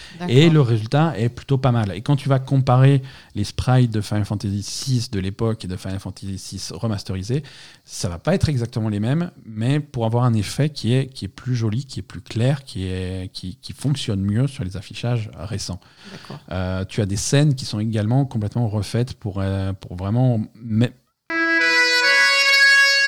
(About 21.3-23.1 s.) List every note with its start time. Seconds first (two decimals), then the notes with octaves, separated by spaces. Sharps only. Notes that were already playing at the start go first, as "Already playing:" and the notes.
Already playing: E4
21.60 B4
22.02 C#5
22.44 C#5